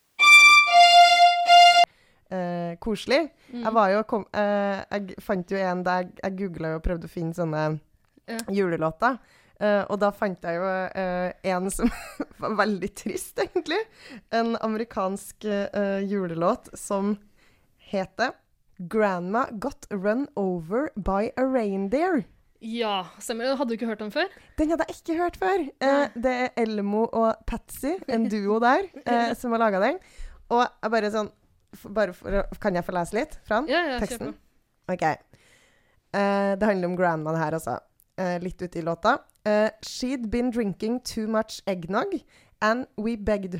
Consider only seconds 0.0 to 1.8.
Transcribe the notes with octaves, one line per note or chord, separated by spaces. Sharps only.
D6
F5
F5